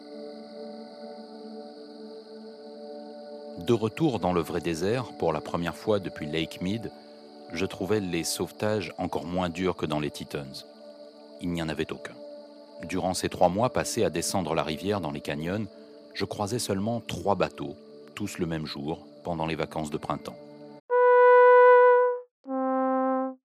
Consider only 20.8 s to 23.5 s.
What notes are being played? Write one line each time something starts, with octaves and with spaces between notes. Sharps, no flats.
B4
C4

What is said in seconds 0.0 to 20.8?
De retour dans le vrai désert, pour la première fois depuis Lake Mead, je trouvais les sauvetages encore moins durs que dans les Tetons. Il n'y en avait aucun. Durant ces trois mois passés à descendre la rivière dans les canyons, je croisais seulement trois bateaux, tous le même jour, pendant les vacances de printemps.